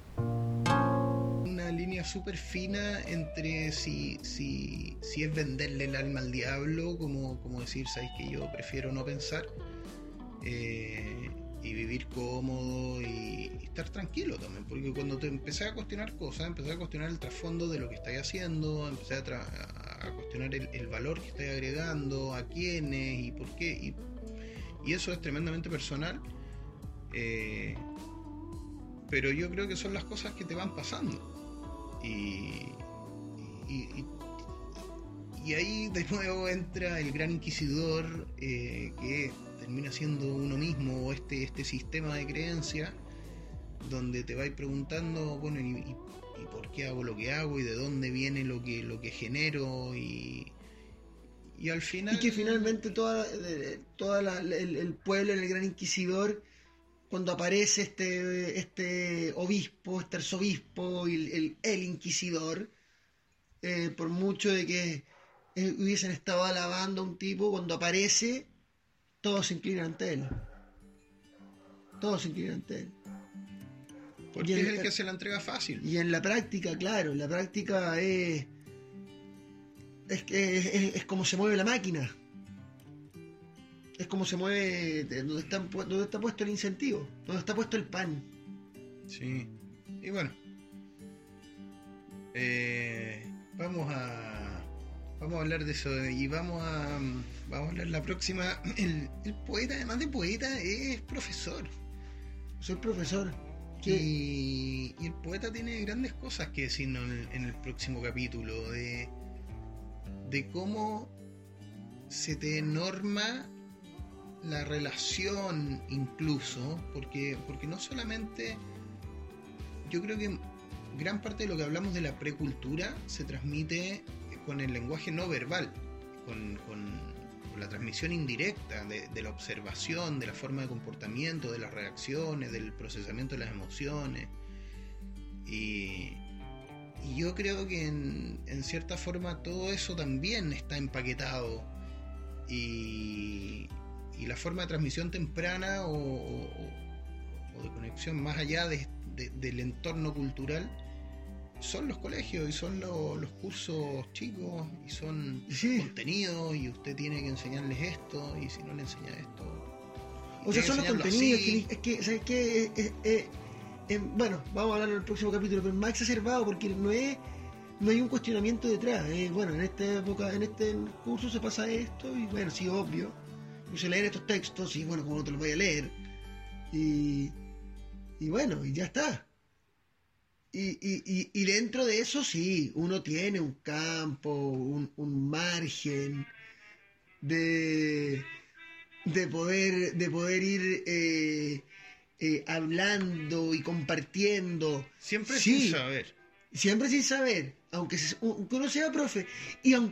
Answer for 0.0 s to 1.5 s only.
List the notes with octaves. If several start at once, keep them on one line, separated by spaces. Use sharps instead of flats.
A#2
F3 C#4